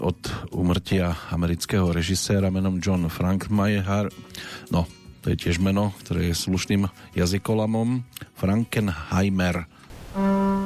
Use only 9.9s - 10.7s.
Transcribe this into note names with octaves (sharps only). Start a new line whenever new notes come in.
G3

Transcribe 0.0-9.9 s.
od umrtia amerického režiséra menom John Frankmayer. No, to je tiež meno, ktoré je slušným jazykolamom. Frankenheimer,